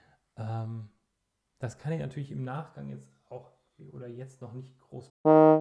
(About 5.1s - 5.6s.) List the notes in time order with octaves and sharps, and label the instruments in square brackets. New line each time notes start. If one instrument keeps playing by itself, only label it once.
[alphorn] D#3